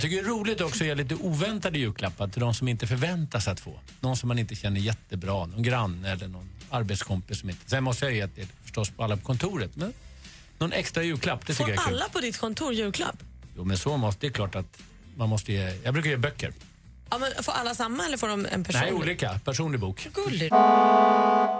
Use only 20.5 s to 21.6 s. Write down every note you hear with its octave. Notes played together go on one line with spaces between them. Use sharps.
G#3 A3 B3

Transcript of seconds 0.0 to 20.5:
tycker det är roligt också att ge lite oväntade julklappar till de som inte förväntas att få. Någon som man inte känner jättebra, någon granne eller någon arbetskompis som inte... Sen måste jag ge det förstås på alla på kontoret, men någon extra julklapp, det tycker Får jag är kul. alla på ditt kontor julklapp? Jo, men så måste, det är klart att man måste ge... Jag brukar ge böcker. Ja, men får alla samma eller får de en person? Nej, olika. Personlig bok. Gullig